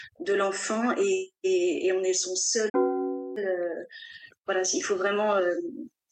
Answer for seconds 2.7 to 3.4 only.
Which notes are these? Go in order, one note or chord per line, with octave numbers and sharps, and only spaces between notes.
C#4 F#4 B4